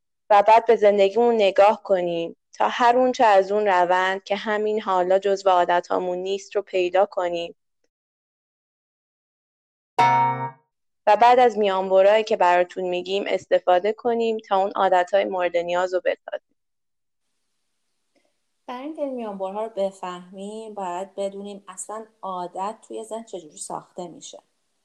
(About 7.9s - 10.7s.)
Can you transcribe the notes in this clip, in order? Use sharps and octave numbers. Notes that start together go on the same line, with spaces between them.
C3 A#3 F#5 A#5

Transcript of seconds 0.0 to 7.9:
و بعد به زندگیمون نگاه کنیم تا هر اونچه از اون روند که همین حالا جزو عادتهامون نیست رو پیدا کنیم